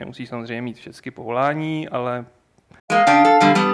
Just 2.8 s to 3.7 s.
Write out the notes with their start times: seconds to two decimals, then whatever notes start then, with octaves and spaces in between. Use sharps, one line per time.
2.90 G#3 A#3 F5
3.07 C#3 D4 G5
3.25 A4
3.40 B2 D3 G3
3.55 G3 B3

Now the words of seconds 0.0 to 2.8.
Nemusíš samozřejmě mít všechny povolání, ale